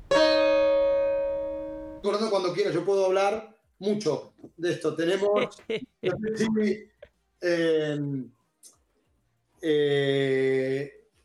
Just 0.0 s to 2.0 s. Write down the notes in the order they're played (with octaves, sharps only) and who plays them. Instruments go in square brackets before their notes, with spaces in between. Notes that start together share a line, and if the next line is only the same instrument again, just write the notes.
[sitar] D#4 C#5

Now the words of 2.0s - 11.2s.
corriendo cuando quieras, yo puedo hablar mucho de esto. Tenemos... Eh,